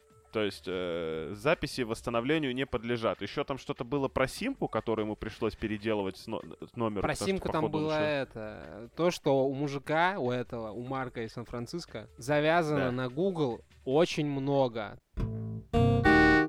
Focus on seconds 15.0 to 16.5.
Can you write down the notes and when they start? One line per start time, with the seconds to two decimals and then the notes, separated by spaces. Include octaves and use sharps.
15.17 A1 E3
15.73 G1 C3 A#3
16.05 D#1 D#3 A3 F#4 G4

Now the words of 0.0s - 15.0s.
То есть э, записи восстановлению не подлежат. Еще там что-то было про симку, которую ему пришлось переделывать с, но- с номером. Про потому что, симку там было ещё- это. То, что у мужика, у этого, у Марка из Сан-Франциско, завязано Да. на Google очень много.